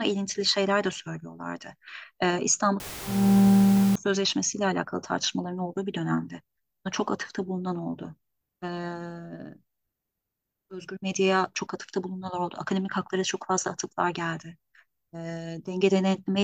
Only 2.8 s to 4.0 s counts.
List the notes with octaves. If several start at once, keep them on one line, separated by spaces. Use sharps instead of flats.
A#2 G3